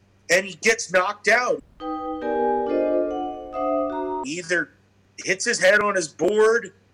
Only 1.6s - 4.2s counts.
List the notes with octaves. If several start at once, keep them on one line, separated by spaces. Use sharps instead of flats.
D#4 B4 G5
B3 G4 A#4 D5 G#5
D4 F4 A4 C5 D#5
F#5
D4 C5 E5 D#6
F#4 A#5